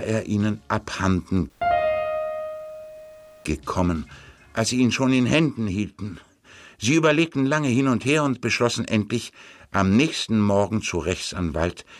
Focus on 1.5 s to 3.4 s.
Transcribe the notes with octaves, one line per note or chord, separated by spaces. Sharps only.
F5
D#5